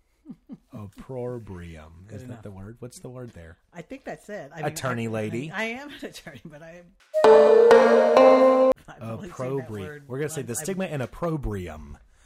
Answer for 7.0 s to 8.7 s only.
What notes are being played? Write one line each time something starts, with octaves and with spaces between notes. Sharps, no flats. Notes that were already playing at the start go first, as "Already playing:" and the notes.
D#5
A3 D5
A#4
A#3 C5
D5
D#5
C4 C5
C5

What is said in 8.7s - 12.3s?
I've only seen that Opprobrium. We're going to say the I've- stigma and opprobrium